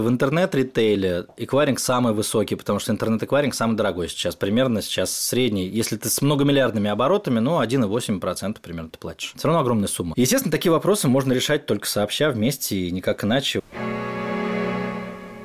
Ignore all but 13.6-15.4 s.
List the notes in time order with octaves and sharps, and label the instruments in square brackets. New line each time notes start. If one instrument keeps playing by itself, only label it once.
[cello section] B2 F#3 A3 G#4 C#5 D5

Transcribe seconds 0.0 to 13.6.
В интернет-ритейле эквайринг самый высокий, потому что интернет-эквайринг самый дорогой сейчас, примерно сейчас средний если ты с многомиллиардными оборотами, ну, 1,8% примерно ты платишь. Все равно огромная сумма. Естественно, такие вопросы можно решать только сообща вместе и никак иначе.